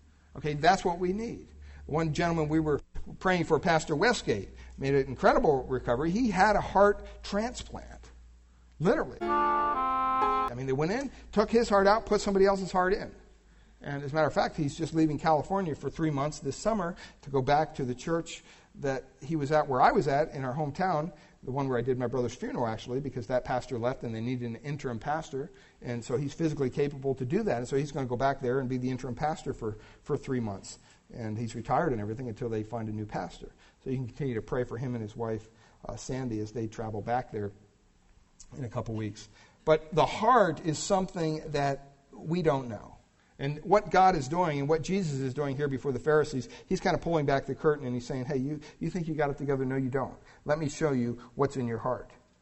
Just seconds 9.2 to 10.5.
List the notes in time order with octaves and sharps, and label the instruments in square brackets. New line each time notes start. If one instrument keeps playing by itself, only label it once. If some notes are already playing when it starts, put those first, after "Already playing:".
Already playing: [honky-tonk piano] A3 F4 G#4
[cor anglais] D4
C4
[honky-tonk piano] G#4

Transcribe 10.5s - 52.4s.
I mean, they went in, took his heart out, put somebody else's heart in. And as a matter of fact, he's just leaving California for three months this summer to go back to the church that he was at, where I was at in our hometown, the one where I did my brother's funeral, actually, because that pastor left and they needed an interim pastor. And so he's physically capable to do that. And so he's going to go back there and be the interim pastor for, for three months. And he's retired and everything until they find a new pastor. So you can continue to pray for him and his wife, uh, Sandy, as they travel back there in a couple weeks. But the heart is something that we don't know. And what God is doing and what Jesus is doing here before the Pharisees, he's kind of pulling back the curtain and he's saying, hey, you, you think you got it together? No, you don't. Let me show you what's in your heart.